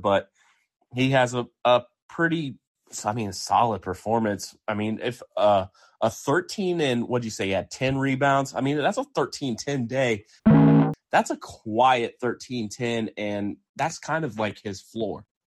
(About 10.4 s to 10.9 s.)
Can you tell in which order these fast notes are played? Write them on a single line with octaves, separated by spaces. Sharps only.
A3 D#3 C#4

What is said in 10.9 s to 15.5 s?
That's a quiet 13 10, and that's kind of like his floor.